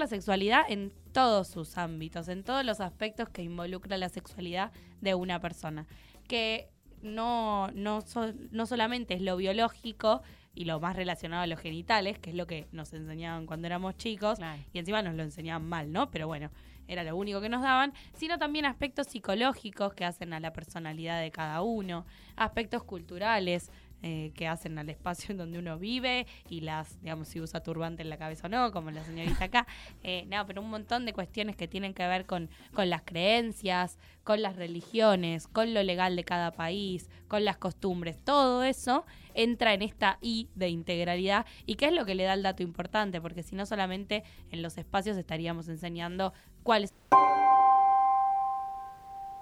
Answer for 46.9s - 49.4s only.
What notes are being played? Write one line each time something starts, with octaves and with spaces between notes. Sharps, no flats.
G5 C6